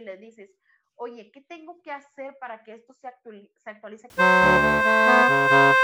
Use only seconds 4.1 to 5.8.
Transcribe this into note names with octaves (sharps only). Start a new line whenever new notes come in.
F#3 C5
D2
A3
A3
B3
C#3
C#3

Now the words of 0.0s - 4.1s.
y le dices, oye, ¿qué tengo que hacer para que esto se, actualice,